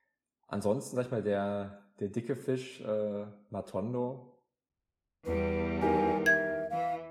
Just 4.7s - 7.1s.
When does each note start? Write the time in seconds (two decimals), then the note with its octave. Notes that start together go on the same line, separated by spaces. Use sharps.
5.26 E2 G3 B4
5.82 D#3 G4 A#4 G#5
6.26 E5 G#6
6.70 E3 F5